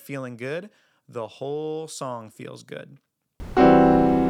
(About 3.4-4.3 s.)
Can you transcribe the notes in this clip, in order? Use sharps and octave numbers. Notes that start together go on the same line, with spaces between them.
E3 G3 C4 F#4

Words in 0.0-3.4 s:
feeling good, the whole song feels good.